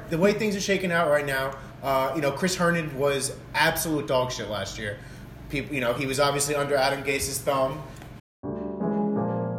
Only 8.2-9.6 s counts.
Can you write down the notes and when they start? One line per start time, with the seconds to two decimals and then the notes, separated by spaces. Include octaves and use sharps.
8.43 D2 D3 G3
8.80 E3 G#3 C#4
9.16 A#2 F3 A#3